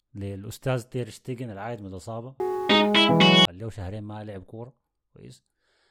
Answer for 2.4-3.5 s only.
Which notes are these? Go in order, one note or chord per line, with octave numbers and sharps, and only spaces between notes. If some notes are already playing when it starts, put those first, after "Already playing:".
Already playing: F#4 G#4
G#3 D#4
E4
E3
F#3 F#4